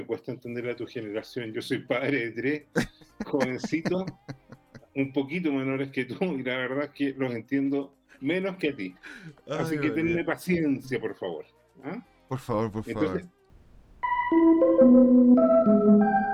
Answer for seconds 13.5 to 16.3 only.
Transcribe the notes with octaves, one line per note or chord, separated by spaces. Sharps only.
B5
E4
C5
B3
E5
G#3
G5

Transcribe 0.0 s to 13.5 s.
cuesta entender a tu generación. Yo soy padre de tres jovencitos un poquito menores que tú y la verdad es que los entiendo menos que a ti. Así que tenle paciencia, por favor. ¿ah? Por favor, por favor.